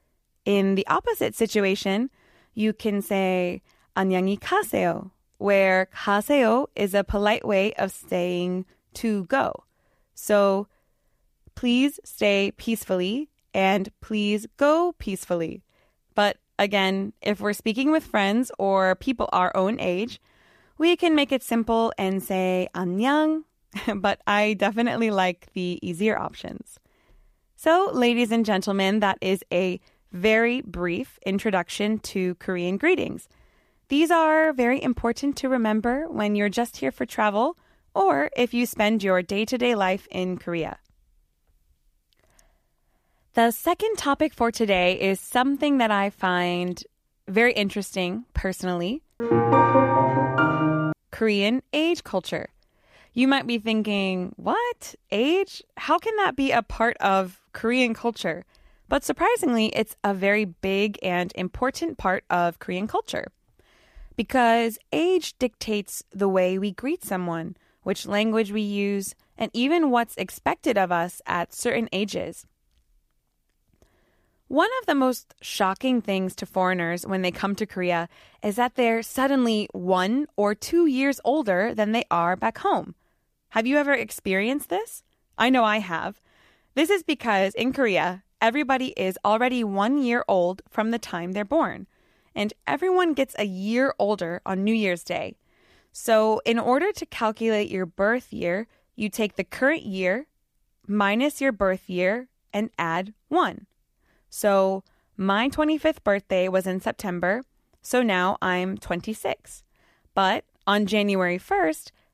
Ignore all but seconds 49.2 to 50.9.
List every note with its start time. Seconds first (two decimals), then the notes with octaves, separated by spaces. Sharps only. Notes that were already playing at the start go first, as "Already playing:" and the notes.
Already playing: A#3
49.31 A#2
49.52 C4 A#5 D6
49.74 C4
49.96 C3
50.17 C4
50.38 D#3 D6 F6
50.60 D#3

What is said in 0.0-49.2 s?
In the opposite situation, you can say 안녕히 가세요, where 가세요 is a polite way of saying to go. So please stay peacefully and please go peacefully. But again, if we're speaking with friends or people our own age, we can make it simple and say 안녕, but I definitely like the easier options. So, ladies and gentlemen, that is a very brief introduction to Korean greetings. These are very important to remember when you're just here for travel or if you spend your day to day life in Korea. The second topic for today is something that I find very interesting personally